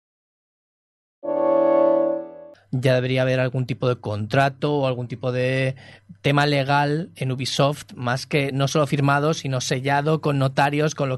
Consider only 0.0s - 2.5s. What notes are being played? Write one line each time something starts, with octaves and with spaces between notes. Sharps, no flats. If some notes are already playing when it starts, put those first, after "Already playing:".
E2 D4 E4 C#5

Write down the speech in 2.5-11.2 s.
ya debería haber algún tipo de contrato o algún tipo de tema legal en Ubisoft, más que no solo firmado, sino sellado con notarios, con lo